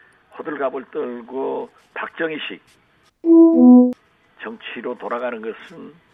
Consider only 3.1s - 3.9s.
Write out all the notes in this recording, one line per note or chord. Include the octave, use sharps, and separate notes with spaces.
E4
B3